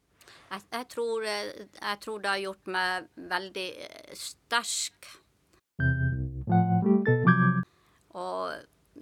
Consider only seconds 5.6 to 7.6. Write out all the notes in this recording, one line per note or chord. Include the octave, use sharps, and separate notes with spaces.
E2 C3 G6
C2
A2 F3 F#5
G3 A3 G4
B2 A4 A6
C3 F3 F#3 D6 G6 G#6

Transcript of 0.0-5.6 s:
Jeg, jeg, tror, jeg tror det har gjort meg veldig sterk.